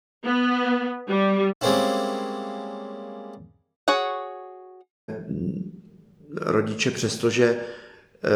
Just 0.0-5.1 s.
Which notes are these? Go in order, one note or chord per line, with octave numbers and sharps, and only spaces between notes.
B3
G3
G3 G#3 A#3 C4 C#4 E4
F#4 G#4 C#5 F#5